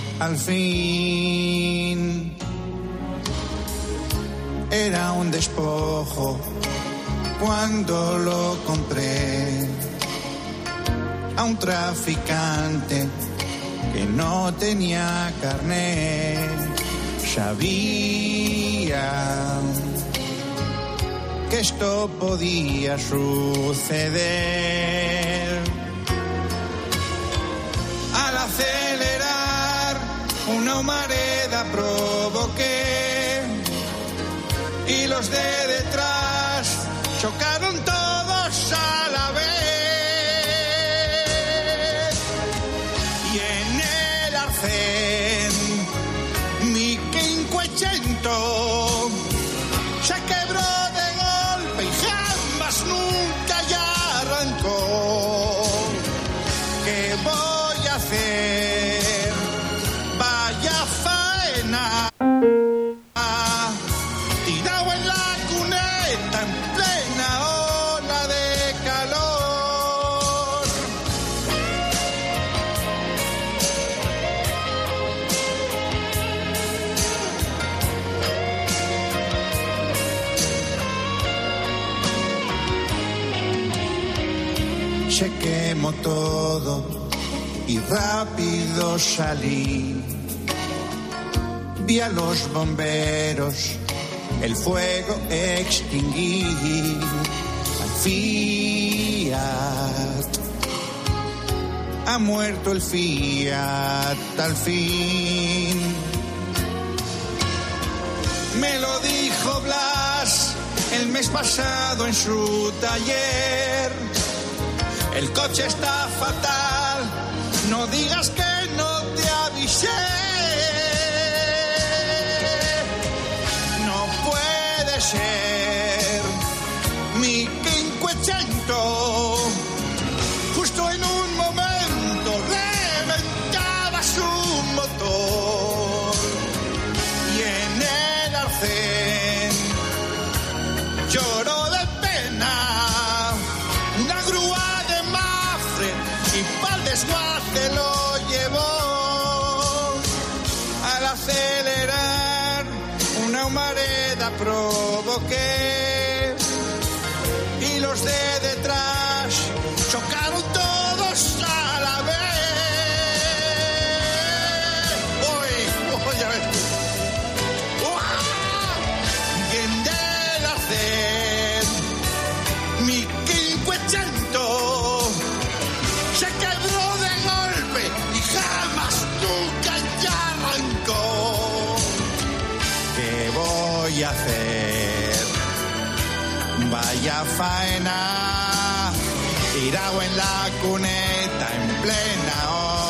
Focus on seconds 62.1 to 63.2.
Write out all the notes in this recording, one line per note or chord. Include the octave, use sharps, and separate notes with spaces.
C4
A#3